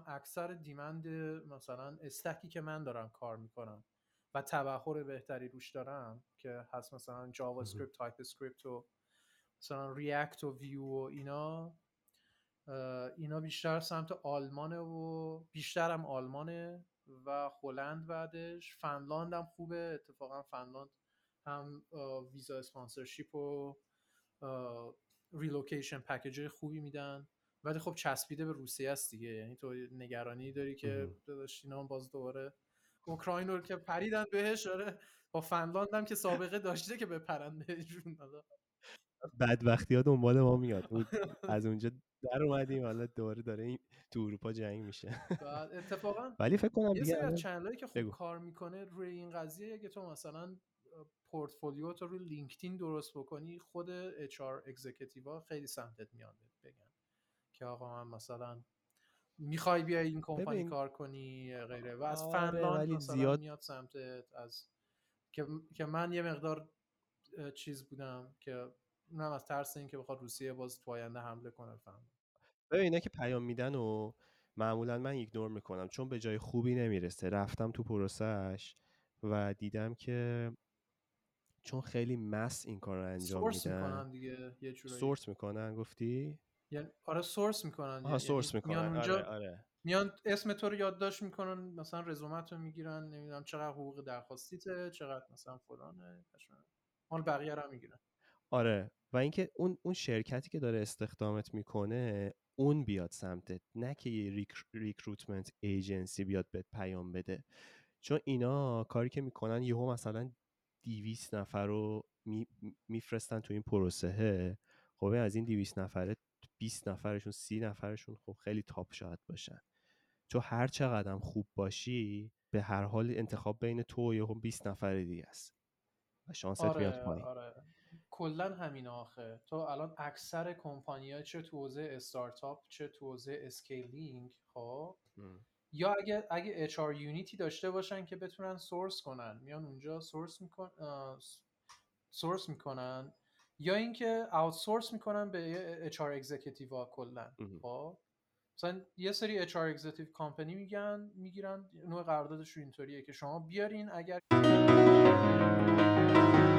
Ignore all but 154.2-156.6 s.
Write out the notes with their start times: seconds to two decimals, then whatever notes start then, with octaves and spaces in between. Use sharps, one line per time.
154.31 B2 E4
154.44 D#4
154.50 F#3
154.55 D#4
154.68 B2 E4
154.77 F#4
154.86 F#3 E4
154.95 D#4
155.05 G#2 C#4
155.23 E3 G#3
155.41 G#2
155.59 E3 G#3
155.68 E4
155.78 G#2 D#4
155.96 D#3 F#3
156.08 D#4
156.15 G#2 E4
156.34 D#3 F#3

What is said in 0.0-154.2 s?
اکثر demand مثلا stack ی که من دارم کار می‌کنم و تبحر بهتری روش دارم که هست مثلا JavaScript TypeScript و مثلا React و Vue و اینا اینا بیشتر سمت آلمانه و بیشترم آلمانه و هلند بعدش. فنلاند هم خوبه. اتفاقا فنلاند هم visa sponsorship و relocation package خوبی میدن. ولی خب چسبیده به روسیه است دیگه. یعنی تو نگرانی داری که داداش اینا باز دوباره اوکراین رو که پریدن بهش آره. با فنلاند هم که سابقه داشته که بپرن بهشون بدبختی ها دنبال ما میاد. از اونجا در اومدیم حالا دوباره داره این تو اروپا جنگ میشه. اتفاقا ولی فکر کنم یه سری از که خوب کار می‌کنه روی این قضیه اگه تو مثلا پورتفولیو تو روی لینکدین درست بکنی خود اچ آر ها خیلی سمتت میاد بگن که آقا من مثلا می‌خوای بیای این کمپانی کار کنی غیره. و از آره، فنلاند مثلا زیاد... میاد سمتت از که... که من یه مقدار چیز بودم که اونم از ترس این که بخواد روسیه باز تو آینده حمله کنه فهم ببین اینا که پیام میدن و معمولا من ایگنور می‌کنم چون به جای خوبی نمی‌رسه. رفتم تو پروسش و دیدم که چون خیلی مس این کار رو انجام سورس میدن. می‌کنن دیگه یه سورس می‌کنن گفتی؟ یعنی آره سورس می‌کنن. آها یعنی سورس می‌کنن. میان اونجا آره, آره. میان اسم تو رو یادداشت می‌کنن مثلا رزومت رو می‌گیرن نمی‌دونم چقدر حقوق درخواستیته چقدر مثلا فلانه مال بقیه رو می‌گیرن. آره و اینکه اون اون شرکتی که داره استخدامت می‌کنه اون بیاد سمتت نه که یه ریکروتمنت ایجنسی بیاد بهت پیام بده. چون اینا کاری که می‌کنن یهو مثلا 200 نفر رو میفرستن تو این پروسه خب از این 200 نفره 20 نفرشون 30 نفرشون خب خیلی top شاید باشن. تو هر چقدر خوب باشی به هر حال انتخاب بین تو و یه 20 نفر دیگه است و شانست آره، میاد پایین. آره. کلا همین آخه. تو الان اکثر کمپانی چه تو حوزه استارتاپ چه تو حوزه scaling خب؟ یا اگه اگه HR unit ی داشته باشن که بتونن source کنن میان اونجا source میکن source می‌کنن یا اینکه outsource می‌کنن به HR executive کلا خب؟ مثلا یه سری HR executive company میگن می‌گیرن نوع قراردادش اینطوریه که شما بیارین اگر